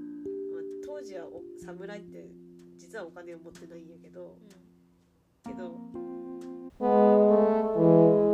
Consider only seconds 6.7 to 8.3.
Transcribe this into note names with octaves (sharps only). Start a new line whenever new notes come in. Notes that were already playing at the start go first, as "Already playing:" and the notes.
G#3 B3
A3
E3 G#3